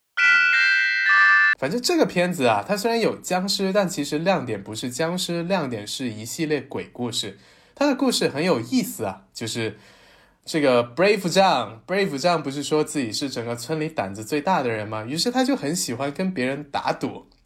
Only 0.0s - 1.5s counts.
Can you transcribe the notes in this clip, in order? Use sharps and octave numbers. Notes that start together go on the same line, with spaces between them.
F6 F#6 B6 D7 E7
G6 A#6 C7
D6 A6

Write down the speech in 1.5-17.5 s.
反正这个片子啊，它虽然有僵尸，但其实亮点不是僵尸，亮点是一系列鬼故事。它的故事很有意思啊，就是。这个 Brave 丈，Brave 丈不是说自己是整个村里胆子最大的人吗？于是他就很喜欢跟别人打赌，